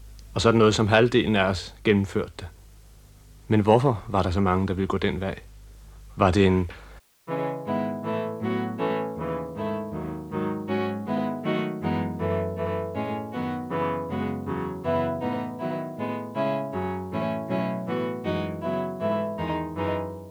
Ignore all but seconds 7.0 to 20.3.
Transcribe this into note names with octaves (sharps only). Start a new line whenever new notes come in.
C#3 E3 G#3 C#4
G#2 D#3 G#3 B3 E4
A2 E3 A3 E4
A2 F#3 B3 F#4
A2 E3 A3 C#4
D#2 C#3 E3
G#2 D#3 A3 E4
D#2 D#3 F#3
G#2 D#3 F#3
G#2 F#3 C#4 F#4
G#2 D#3 G#3 B3 E4
D#3 F#3 A3 D#4 F#4
F#2 E3 G#3 B3 D#4
F#2 E3 A3
F#2 E3 A3
A2 G#3 C#4
F#2 D#3 F#3 B3 F#4
F#2 C#3 E3 B3
F#2 C#3 G#3 B3 F#4
E2 C#3 F#3
F#2 C#3 E3 B3 E4
A2 E3 B3 D#4
D#3 F#3 B3 E4
A2 G#3 B3
C#3 G#3 C#4 E4
F#2 C#3 F#3 C#4
A2 E3 A3 C#4 E4
B2 F#3 A3 C#4 E4
A2 E3 B3 F#4
F#2 E3 G#3 D#4 F#4
C#3 F#3 B3 E4
G#2 E3 A3 E4
E2 D#3 G#3 D#4
F#2 E3 G#3 D#4